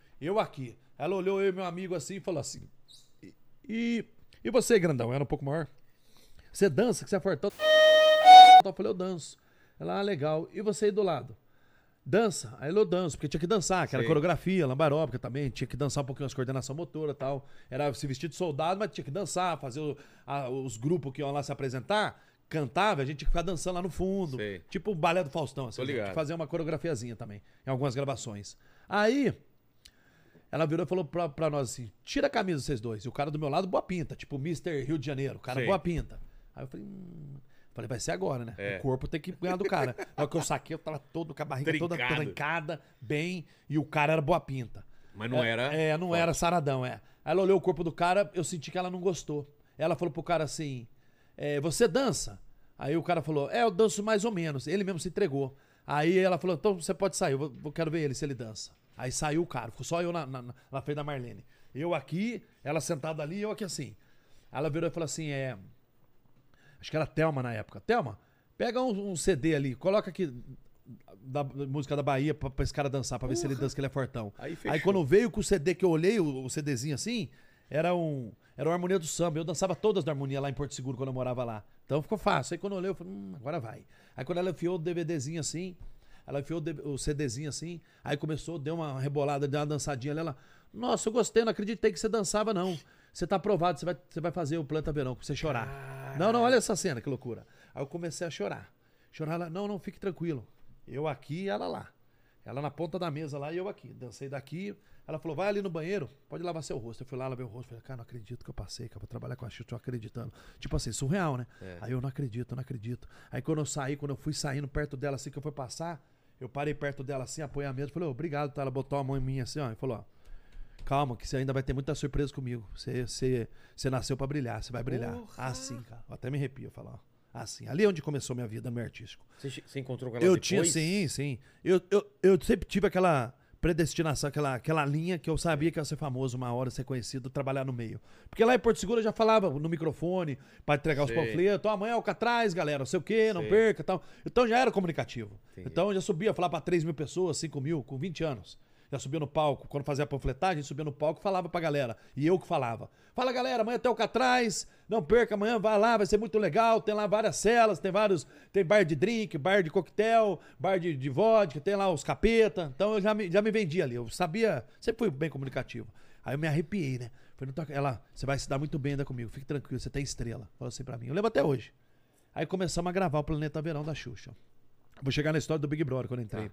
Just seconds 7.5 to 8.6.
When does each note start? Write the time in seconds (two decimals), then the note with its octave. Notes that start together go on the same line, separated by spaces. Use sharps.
7.62 D#5
8.24 F#5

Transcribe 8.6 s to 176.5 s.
Tal. Eu falei, eu danço. Ela, ah, legal. E você aí do lado? Dança. Aí eu danço, porque tinha que dançar, que era Sei. coreografia, lambaróbica também, tinha que dançar um pouquinho as coordenação motora e tal. Era se vestir de soldado, mas tinha que dançar, fazer o- a- os grupos que iam lá se apresentar, cantava, a gente tinha que ficar dançando lá no fundo. Sei. Tipo o balé do Faustão, assim, fazer uma coreografiazinha também, em algumas gravações. Aí, ela virou e falou pra, pra nós assim: tira a camisa vocês dois. E o cara do meu lado, boa pinta, tipo Mr. Rio de Janeiro, o cara Sei. boa pinta. Aí eu falei, hum. Falei, vai ser agora, né? É. O corpo tem que ganhar do cara. Na hora que eu saquei, eu tava todo com a barriga toda Trincado. trancada, bem, e o cara era boa pinta. Mas não É, era. É, não era saradão, é. Aí ela olhou o corpo do cara, eu senti que ela não gostou. Ela falou pro cara assim: é, Você dança? Aí o cara falou: É, eu danço mais ou menos. Ele mesmo se entregou. Aí ela falou: Então você pode sair, eu, vou- eu quero ver ele se ele dança. Aí saiu o cara, ficou só eu na, na, na frente da Marlene. Eu aqui, ela sentada ali, eu aqui assim. Aí ela virou e falou assim: É. Acho que era Thelma na época. Thelma, pega um, um CD ali, coloca aqui da, da música da Bahia pra, pra esse cara dançar, pra ver se ele dança, que ele é fortão. Aí. Aí quando veio com o CD que eu olhei, o, o CDzinho assim, era um. Era uma harmonia do samba. Eu dançava todas da harmonia lá em Porto Seguro quando eu morava lá. Então ficou fácil. Aí quando eu olhei, eu falei, hum, agora vai. Aí quando ela enfiou o DVDzinho assim, ela enfiou o, CDzinho assim, aí começou, deu uma rebolada, deu uma dançadinha ali, ela. Nossa, eu gostei, não acreditei que você dançava, não. Você tá aprovado, você vai, você vai fazer o Planta Verão pra você chorar. Não, não, olha essa cena, que loucura. Aí eu comecei a chorar. Chorar, ela, não, não, fique tranquilo. Eu aqui e ela lá. Ela na ponta da mesa lá e eu aqui. Dancei daqui. Ela falou, vai ali no banheiro, pode lavar seu rosto. Eu fui lá, lavei o rosto. Falei, cara, não acredito que eu passei, que eu vou trabalhar com a Xuxa, tô acreditando. Tipo assim, surreal, né? Aí eu não acredito, não acredito. Aí quando eu saí, quando eu fui saindo perto dela assim, que eu fui passar, eu parei perto dela assim, apoiei a mesa. Falei, "Ô, obrigado, tá? Ela botou a mão em mim assim, ó, e falou, ó. Calma, que você ainda vai ter muita surpresa comigo. Você, você, você nasceu pra brilhar, você vai brilhar. Porra! Assim, cara. Eu até me arrepio falar. ó. Assim. Ali é onde começou minha vida no meio artístico. Você, você encontrou com ela Eu depois? tinha, sim, sim. Eu, eu, eu sempre tive aquela predestinação, aquela, aquela linha que eu sabia que ia ser famoso uma hora, ser conhecido, trabalhar no meio. Porque lá em Porto Seguro eu já falava no microfone para entregar os panfletos. Amanhã é o Catraz, galera, não sei o quê, não Sei. perca e tal. Então já era comunicativo. Entendi. Então eu já subia falar para 3 mil pessoas, 5 mil, com 20 anos. Já subia no palco, quando fazia a panfletagem, subia no palco e falava pra galera. E eu que falava. Fala galera, amanhã tem o Catraz, não perca, amanhã vai lá, vai ser muito legal. Tem lá várias celas, tem vários. Tem bar de drink, bar de coquetel, bar de, de vodka, tem lá os capeta. Então eu já me, já me vendia ali. Eu sabia, sempre fui bem comunicativo. Aí eu me arrepiei, né? Falei, não toca. Ela, você vai se dar muito bem ainda comigo, fique tranquilo, você tem estrela. Falou assim pra mim. Eu lembro até hoje. Aí começamos a gravar o Planeta Verão da Xuxa. Vou chegar na história do Big Brother quando entrei, Tá.